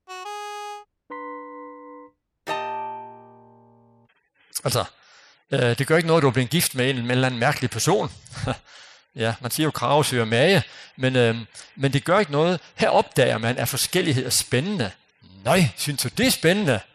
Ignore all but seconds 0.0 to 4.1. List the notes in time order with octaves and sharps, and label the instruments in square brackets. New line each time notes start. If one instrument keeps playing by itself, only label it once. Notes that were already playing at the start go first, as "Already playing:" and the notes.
[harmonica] F#4
G#4
[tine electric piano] D4 B4 A#5 C6 B6
[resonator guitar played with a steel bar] A#2 G4 D#5 A5